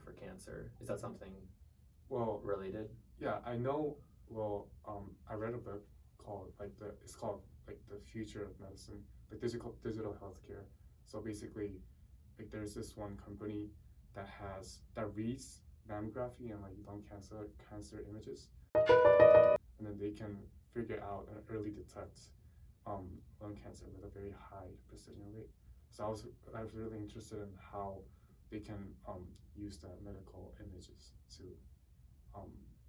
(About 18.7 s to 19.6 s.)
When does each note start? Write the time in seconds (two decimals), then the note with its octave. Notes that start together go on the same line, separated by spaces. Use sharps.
18.75 D#5
18.89 B4
19.05 D5
19.20 D#5
19.35 D#5